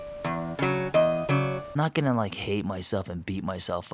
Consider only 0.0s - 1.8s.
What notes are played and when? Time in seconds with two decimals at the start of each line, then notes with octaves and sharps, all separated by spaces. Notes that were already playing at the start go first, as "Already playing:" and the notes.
Already playing: D5
0.24 E2
0.59 C#3 F#3
0.94 E2 D#5
1.29 C#3 F#3 D5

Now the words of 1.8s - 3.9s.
not to like hate myself and beat myself